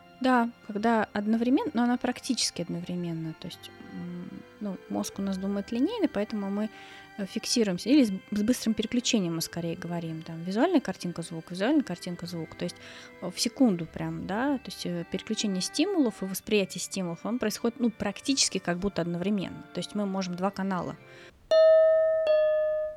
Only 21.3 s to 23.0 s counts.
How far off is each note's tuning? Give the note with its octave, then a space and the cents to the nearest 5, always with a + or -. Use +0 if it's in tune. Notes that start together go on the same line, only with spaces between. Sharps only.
D#5 +45
D#5 -15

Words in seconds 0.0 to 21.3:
Да, когда одновременно, но она практически одновременно, то есть ну, мозг у нас думает линейно, поэтому мы фиксируемся, или с, быстрым переключением мы скорее говорим, там, визуальная картинка, звук, визуальная картинка, звук, то есть э, в секунду прям, да, то есть э, переключение стимулов и восприятие стимулов, он происходит, ну, практически как будто одновременно, то есть мы можем два канала